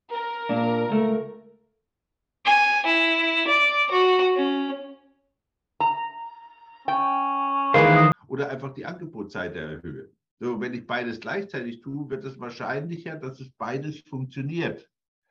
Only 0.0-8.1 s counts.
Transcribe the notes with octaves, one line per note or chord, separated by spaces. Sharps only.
A#4
A#2 D4
C#2 A3
G#5
E4
D5
F#4
C#4
A#5
C#4 G5
D#3 E3 G#3 A#3 B4 C5
D#5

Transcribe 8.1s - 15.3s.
oder einfach die Angebotsseite erhöhe. So, wenn ich beides gleichzeitig tue, wird es wahrscheinlicher, dass es beides funktioniert.